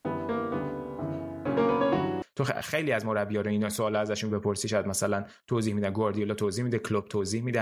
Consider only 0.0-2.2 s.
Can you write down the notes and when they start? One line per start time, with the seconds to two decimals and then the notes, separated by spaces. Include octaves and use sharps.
0.05 F#2 E3 G3 B3
0.29 A#3
0.52 D2 C#3 G3 B3
0.98 F#2 C#3 E3
1.45 A#2 C#3 F#3 C#4
1.57 A#3 A#4
1.69 B3 B4
1.80 C#4 C#5
1.92 G2 E3 F#3 G3 F#4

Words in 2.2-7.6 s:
تو خیلی از مربی‌ها رو اینا سوالا ازشون بپرسی شاید مثلا توضیح میدن گواردیولا توضیح میده کلوب توضیح میده.